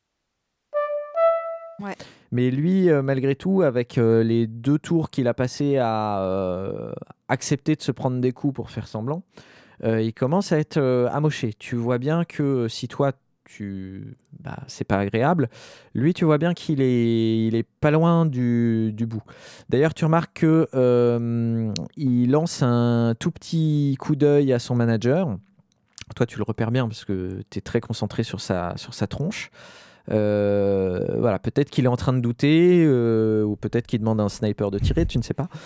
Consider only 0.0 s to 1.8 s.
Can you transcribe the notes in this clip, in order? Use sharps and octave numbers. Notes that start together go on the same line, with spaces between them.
D5
E5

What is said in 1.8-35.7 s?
Ouais. Mais lui, euh, malgré tout, avec les deux tours qu'il a passé à accepter de se prendre des coups pour faire semblant, il commence à être amoché. Tu vois bien que si toi, tu, bah, c'est pas agréable, lui, tu vois bien qu'il est, il est pas loin du, du bout. D'ailleurs, tu remarques que il lance un tout petit coup d'œil à son manager. Toi, tu le repères bien parce que tu es très concentré sur sa, sur sa tronche. Euh, voilà, peut-être qu'il est en train de douter, euh, ou peut-être qu'il demande à un sniper de tirer, tu ne sais pas.